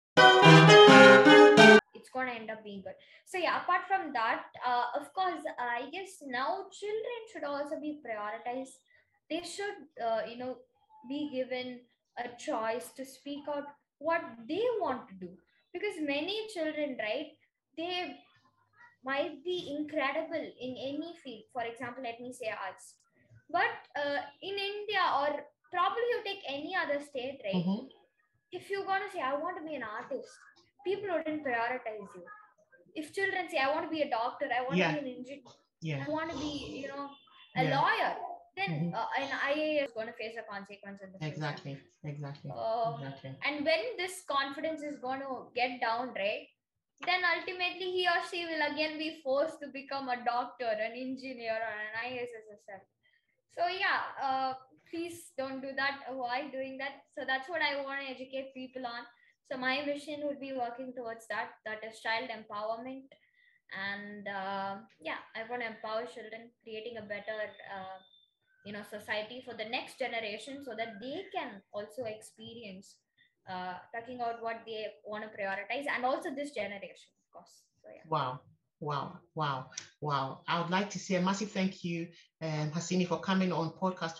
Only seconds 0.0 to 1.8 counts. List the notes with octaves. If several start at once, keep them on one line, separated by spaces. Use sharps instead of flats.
F#4 B4 D#5
D#3 G4
G#4 D#5
C3 G3 C4
D4 G#4
G#3 G4